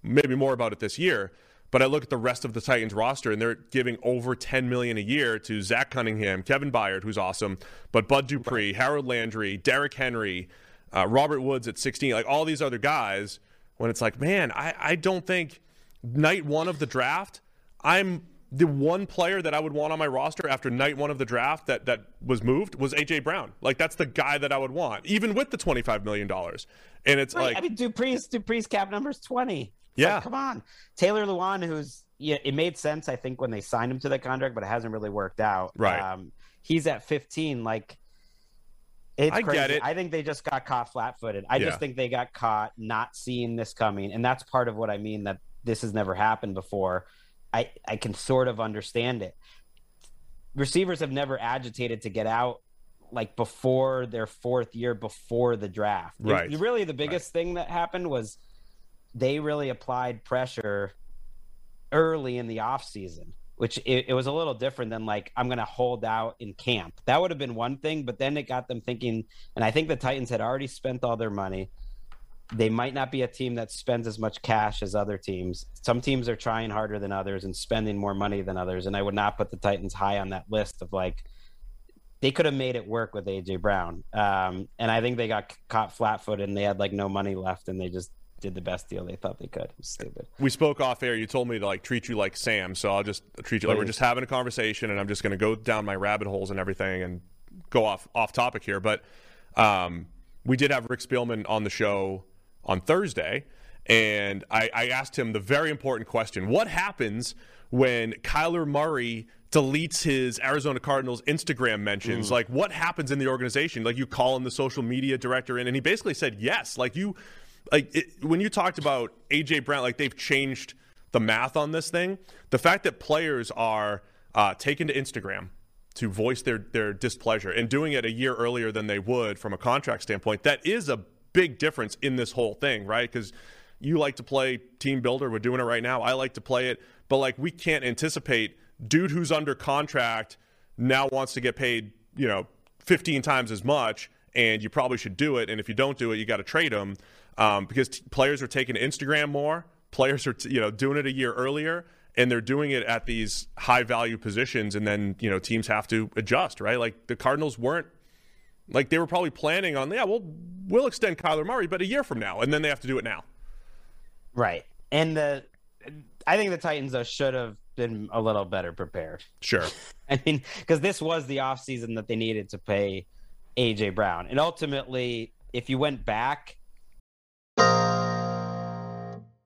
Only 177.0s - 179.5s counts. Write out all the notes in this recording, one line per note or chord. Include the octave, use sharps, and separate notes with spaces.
A#1 A#3 A#4 C5 D#5 A#5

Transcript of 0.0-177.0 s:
maybe more about it this year. But I look at the rest of the Titans roster, and they're giving over ten million a year to Zach Cunningham, Kevin Byard, who's awesome, but Bud Dupree, Harold Landry, Derrick Henry, uh, Robert Woods at sixteen, like all these other guys. When it's like, man, I, I don't think night one of the draft, I'm the one player that I would want on my roster after night one of the draft that that was moved was AJ Brown. Like that's the guy that I would want, even with the twenty five million dollars. And it's Right, like, I mean, Dupree's Dupree's cap number is twenty. Yeah. like, come on, Taylor Lewan, who's yeah, it made sense I think when they signed him to that contract, but it hasn't really worked out. Right. Um, he's at fifteen. Like, it's I get it. I think they just got caught flat footed. I Yeah. just think they got caught not seeing this coming, and that's part of what I mean that this has never happened before. I I can sort of understand it. Receivers have never agitated to get out like before their fourth year before the draft. Right. really, the biggest thing that happened was they really applied pressure early in the off season, which it, it was a little different than like I'm to hold out in camp. That would have been one thing, but then it got them thinking. And I think the Titans had already spent all their money. They might not be a team that spends as much cash as other teams. Some teams are trying harder than others and spending more money than others. And I would not put the Titans high on that list of like they could have made it work with AJ Brown. Um, and I think they got caught flat footed and they had like no money left and they just did the best deal they thought they could. It was stupid. we spoke off air. You told me to like treat you like Sam, so I'll just treat you like we're just having a conversation, and I'm just going to go down my rabbit holes and everything, and go off off topic here. But um, we did have Rick Spielman on the show on Thursday, and I, I asked him the very important question: What happens when Kyler Murray deletes his Arizona Cardinals Instagram mentions? Like, what happens in the organization? Like, you call him the social media director in, and he basically said yes. Like you like it, when you talked about AJ Brown, like they've changed the math on this thing. The fact that players are uh, taken to Instagram to voice their their displeasure and doing it a year earlier than they would from a contract standpoint, that is a big difference in this whole thing, right? Because you like to play team builder, we're doing it right now. I like to play it, but like we can't anticipate dude who's under contract now wants to get paid, you know, 15 times as much, and you probably should do it. And if you don't do it, you got to trade them um, because t- players are taking Instagram more. Players are, t- you know, doing it a year earlier, and they're doing it at these high value positions, and then you know teams have to adjust, right? Like the Cardinals weren't. Like they were probably planning on, yeah, we'll we'll extend Kyler Murray, but a year from now, and then they have to do it now. Right. And the I think the Titans though should have been a little better prepared. Sure, I mean, because this was the offseason that they needed to pay AJ Brown. And ultimately, if you went back